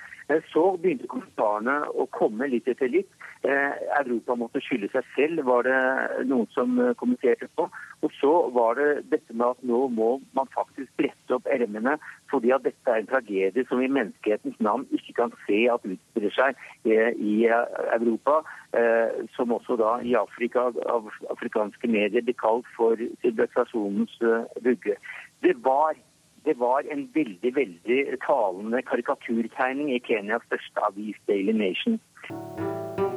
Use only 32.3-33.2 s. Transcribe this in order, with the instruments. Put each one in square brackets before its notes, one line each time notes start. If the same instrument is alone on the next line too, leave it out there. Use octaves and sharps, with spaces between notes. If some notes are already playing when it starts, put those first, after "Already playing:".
Already playing: [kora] A2 D3 F#3 A3
A2 E3 G3
B2 G3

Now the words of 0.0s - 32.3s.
Eh, så begynte kommentarene å komme litt etter litt. Eh, Europa måtte skylde seg selv, var det noen som eh, kommenterte på. Og så var det dette med at nå må man faktisk brette opp ermene, fordi at dette er en tragedie som i menneskehetens navn ikke kan se at utspiller seg i Europa. Som også da i Afrika av afrikanske medier blir kalt for sivilisasjonens vugge. Det var det var en veldig veldig talende karikaturtegning i Kenyas største avis, Daily Nation.